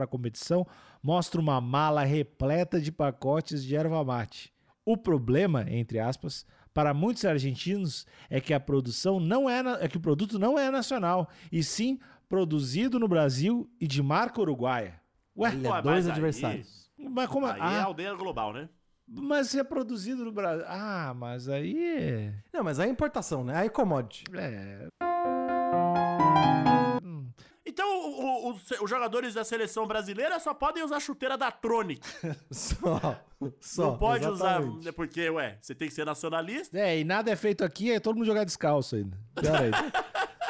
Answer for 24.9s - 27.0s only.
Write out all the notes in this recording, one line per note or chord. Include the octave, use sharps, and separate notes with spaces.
F4
C4
F4
F3
F4 G#5
D#3 B5
G5
C3 G#5
B3 G#5